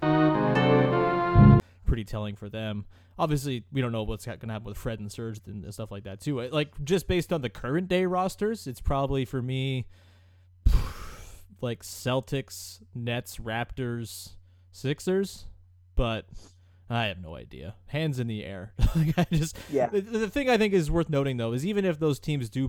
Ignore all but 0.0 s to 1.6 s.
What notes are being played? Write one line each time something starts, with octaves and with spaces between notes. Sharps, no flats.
D#3 D#4 F#4
C3 G#3
C3 F#3 D4 A4
F3 F4
A1 C#3 G#3